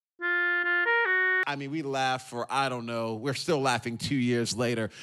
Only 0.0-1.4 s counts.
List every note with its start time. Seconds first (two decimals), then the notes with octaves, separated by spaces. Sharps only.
0.21 F4
0.64 F4
0.85 A#4
1.06 F#4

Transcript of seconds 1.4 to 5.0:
I mean, we laughed for, I don't know, we're still laughing two years later.